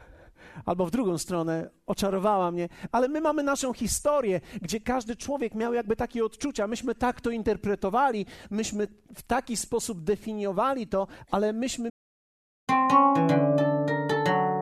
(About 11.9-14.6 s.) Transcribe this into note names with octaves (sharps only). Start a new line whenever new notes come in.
C4
C#4
E3
D3
A4
A#4
A4
F#3